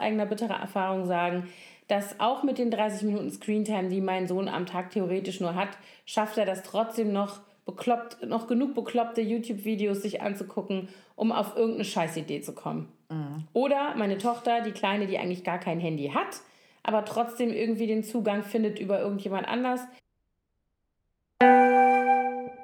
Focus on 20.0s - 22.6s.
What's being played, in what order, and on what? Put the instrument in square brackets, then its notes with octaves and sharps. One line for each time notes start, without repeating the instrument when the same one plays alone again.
[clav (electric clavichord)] B3 [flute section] G5